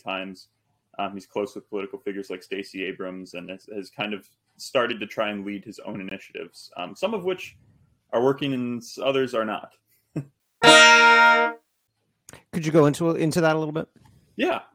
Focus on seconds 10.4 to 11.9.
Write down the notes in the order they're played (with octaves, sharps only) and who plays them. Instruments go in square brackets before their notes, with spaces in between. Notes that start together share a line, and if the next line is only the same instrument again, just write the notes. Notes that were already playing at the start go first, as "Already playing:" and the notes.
[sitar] A#3 D#4 [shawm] A#4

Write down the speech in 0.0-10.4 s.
times. Um, he's close with political figures like Stacey Abrams, and has, has kind of started to try and lead his own initiatives. Um, some of which are working, and others are not.